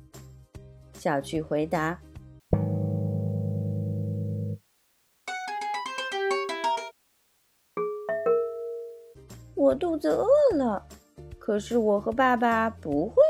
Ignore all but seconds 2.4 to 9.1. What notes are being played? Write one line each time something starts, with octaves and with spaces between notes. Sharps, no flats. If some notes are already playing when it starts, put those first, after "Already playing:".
G#2 D#3 E3 F#3
F#5
G#4
G#4
B5
C5
C5
G4
C#5
E4
A#4
A#4
G#4
E5
A#4